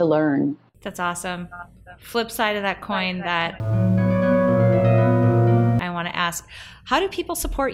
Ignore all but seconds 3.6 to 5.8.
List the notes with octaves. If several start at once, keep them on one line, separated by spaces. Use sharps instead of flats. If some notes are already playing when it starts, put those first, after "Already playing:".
Already playing: A2
F#3
B3 C#5
D5
B3 C#5
A#2
F5
A#2 E5
D#5
B3
A#2
A#3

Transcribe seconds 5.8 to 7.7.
I want to ask how do people support